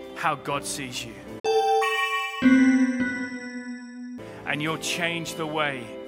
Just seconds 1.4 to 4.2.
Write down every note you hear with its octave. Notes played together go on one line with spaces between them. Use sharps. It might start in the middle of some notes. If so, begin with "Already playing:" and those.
A4 G5
C#6 A#6 D7 E7 F#7
B3 C4
B3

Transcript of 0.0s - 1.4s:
how God sees you,